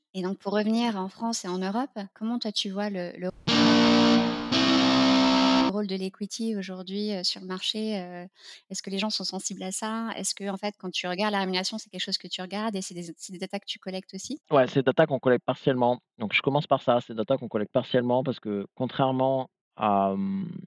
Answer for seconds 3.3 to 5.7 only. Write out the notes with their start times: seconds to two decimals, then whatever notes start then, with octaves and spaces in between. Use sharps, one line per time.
3.48 A#3 D4
4.52 C4 E4